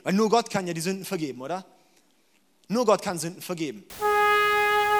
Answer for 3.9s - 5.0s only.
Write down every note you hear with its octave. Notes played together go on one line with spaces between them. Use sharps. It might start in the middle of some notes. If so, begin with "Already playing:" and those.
G#4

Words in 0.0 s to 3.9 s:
Weil nur Gott kann ja die Sünden vergeben, oder? Nur Gott kann Sünden vergeben.